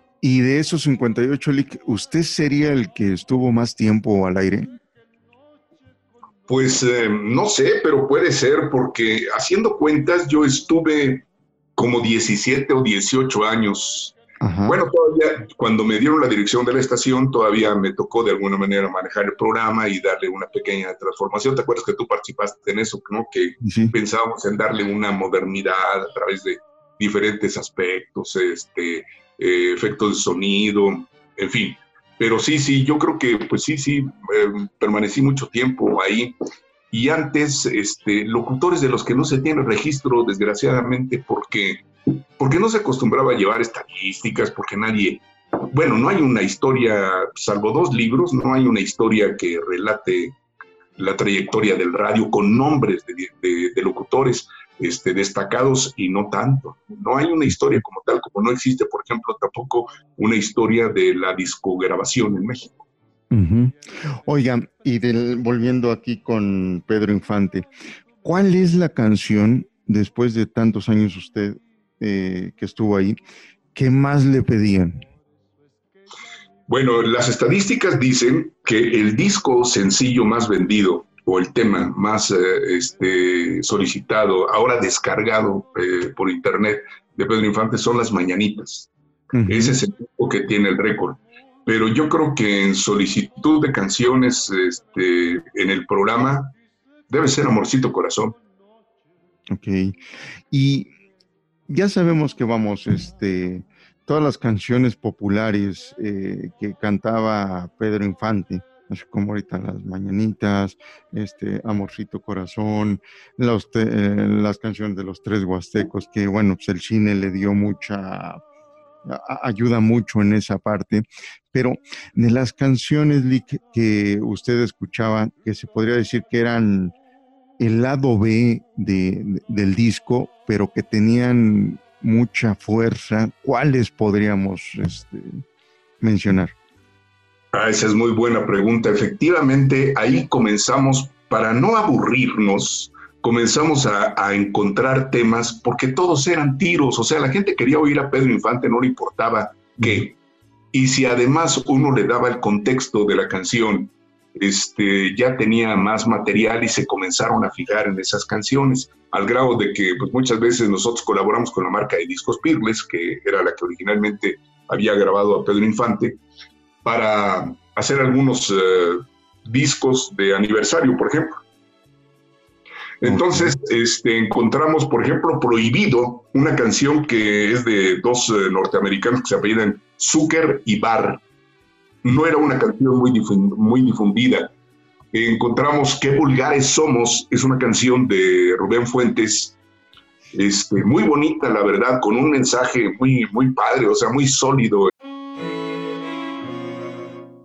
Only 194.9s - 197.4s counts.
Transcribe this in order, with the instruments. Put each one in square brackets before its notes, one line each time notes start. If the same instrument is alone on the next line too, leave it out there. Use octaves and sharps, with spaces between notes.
[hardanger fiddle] C#4
[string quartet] E3 A4 B4
E4 F4
B2 F3 C#5